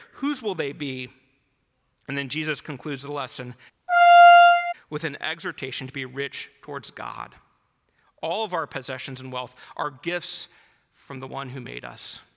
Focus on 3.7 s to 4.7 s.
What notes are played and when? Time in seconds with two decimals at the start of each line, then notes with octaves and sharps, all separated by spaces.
3.91 F5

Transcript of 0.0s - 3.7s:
whose will they be? And then Jesus concludes the lesson